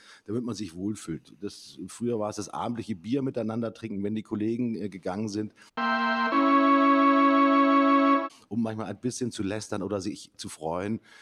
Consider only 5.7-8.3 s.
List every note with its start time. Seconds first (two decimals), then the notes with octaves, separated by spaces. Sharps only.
5.77 A#3 E5 G5 C6
6.32 C#4 E4 C#5